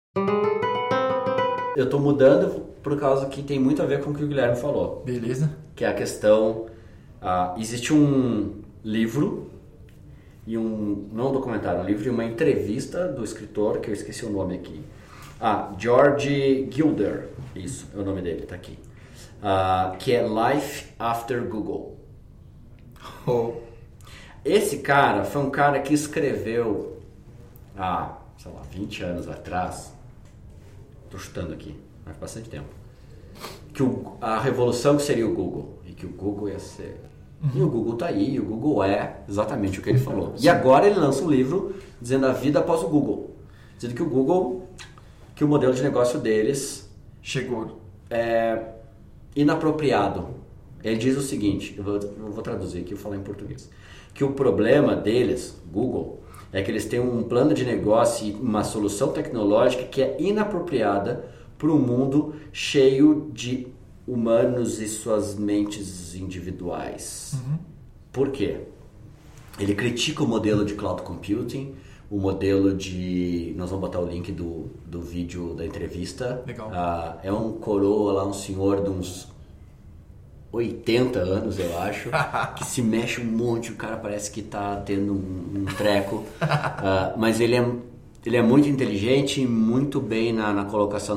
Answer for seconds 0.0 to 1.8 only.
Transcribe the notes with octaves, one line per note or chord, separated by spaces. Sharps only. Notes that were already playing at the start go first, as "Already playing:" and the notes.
G3
G#3
A4
B4
F#5
C4
B3
C4
B4
B4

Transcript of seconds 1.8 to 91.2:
eu tô mudando por causa que tem muito a ver com o que o Guilherme falou. Beleza. Que é a questão... Uh, existe um livro e um... Não um documentário, um livro e uma entrevista do escritor, que eu esqueci o nome aqui ah, George Gilder, isso é o nome dele, tá aqui. Ah, que é Life After Google. Oh. Esse cara foi um cara que escreveu há, sei lá, 20 anos atrás. Tô chutando aqui, faz bastante tempo. Que o, a revolução que seria o Google. E que o Google ia ser. Uhum. E o Google tá aí, e o Google é exatamente o que ele falou. Sim. E agora ele lança um livro dizendo a vida após o Google. Dizendo que o Google que o modelo de negócio deles chegou é inapropriado. Ele diz o seguinte, eu vou, eu vou traduzir aqui, eu falar em português, que o problema deles, Google, é que eles têm um plano de negócio e uma solução tecnológica que é inapropriada para um mundo cheio de humanos e suas mentes individuais. Uhum. Por quê? Ele critica o modelo de cloud computing, o modelo de. Nós vamos botar o link do, do vídeo da entrevista. Legal. Ah, é um coroa lá, um senhor de uns 80 anos, eu acho, que se mexe um monte, o cara parece que está tendo um, um treco. ah, mas ele é, ele é muito inteligente, muito bem na, na colocação